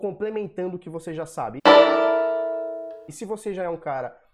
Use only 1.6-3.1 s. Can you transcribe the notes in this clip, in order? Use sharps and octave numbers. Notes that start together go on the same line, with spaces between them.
E4 A4 A#4 D5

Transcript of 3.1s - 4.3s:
E se você já é um cara